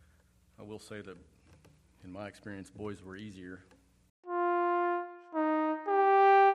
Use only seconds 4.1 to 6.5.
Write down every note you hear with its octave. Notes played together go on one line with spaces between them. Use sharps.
F4
D#4
G4